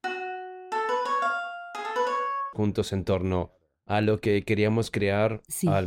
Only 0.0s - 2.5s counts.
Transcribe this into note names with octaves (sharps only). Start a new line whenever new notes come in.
F#4
A4
B4
C#5
F5
G#4
A4
B4
C#5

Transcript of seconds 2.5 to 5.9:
juntos en torno a lo que queríamos crear al